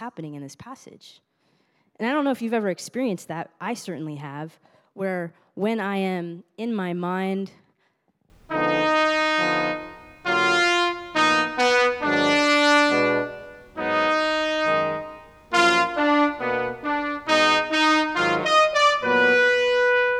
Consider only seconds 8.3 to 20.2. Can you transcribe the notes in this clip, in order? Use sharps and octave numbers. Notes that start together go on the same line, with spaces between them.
D3 F3 G#3 B3 D#4
D3 F3 B3
D3 F#3 A#3 F4
A#2 F3 B3 D#4
B3
G#2 D#3 F#3 D4
B2 G#3 B3
G#2 F#3 B3 D#4
F#2 D#3 G#3
F#2 F3 A#3 F4
D4
B2 A#3 B3
D4
B2 G#3 B3 D#4
D#4
G#2 D#3 F#3 F4
D#5
D5
A#2 F#3 B3 B4